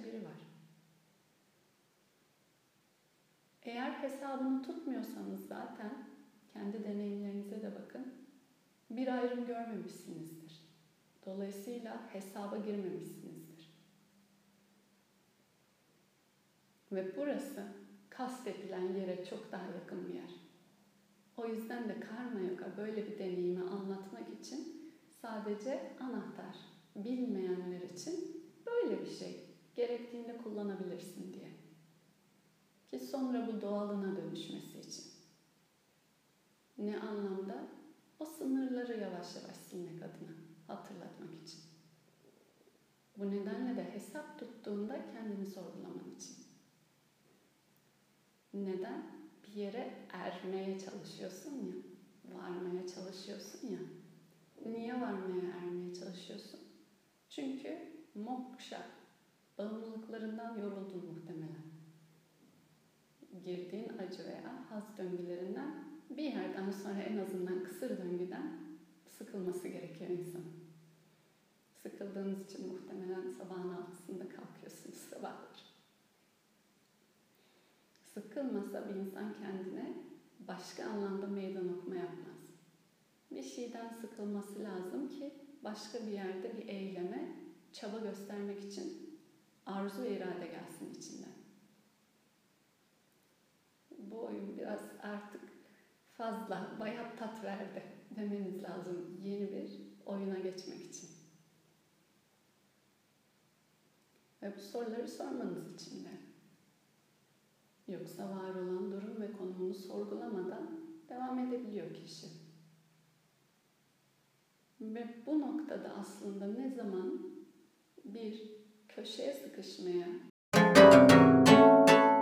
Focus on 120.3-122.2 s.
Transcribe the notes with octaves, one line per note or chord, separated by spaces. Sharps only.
F3 G#3
F#2 G3 D#4 E4 B4 B5
C3 F5
G#2 E3 F#4 A#4 E5 G#5
A3 C#4 F#5 A5 C6
A4 B4 C#5 A5